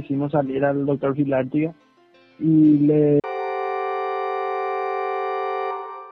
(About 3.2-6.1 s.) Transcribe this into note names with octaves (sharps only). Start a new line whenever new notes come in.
G4 A4 C5 F#5 A#5 D6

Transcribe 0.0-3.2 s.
hicimos salir al doctor Filártiga y le